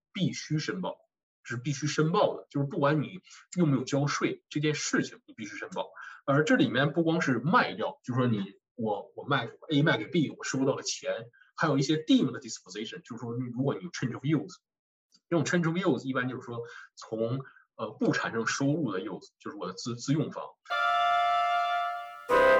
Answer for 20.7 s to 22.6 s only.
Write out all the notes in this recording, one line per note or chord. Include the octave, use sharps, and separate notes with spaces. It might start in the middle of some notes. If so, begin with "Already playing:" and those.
D5 E5 F5
E2 G2 C3 B4 C5 C6 D#6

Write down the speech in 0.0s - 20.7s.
必须申报，是必须申报的。就是不管你有没有交税这件事情，你必须申报。而这里面不光是卖掉，就是说你我我卖 A 卖给 B，我收到了钱，还有一些 deemed disposition，就是说如果你有 change of use，这种 change of use 一般就是说 从 呃不产生收入的 use，就是我的自自用房。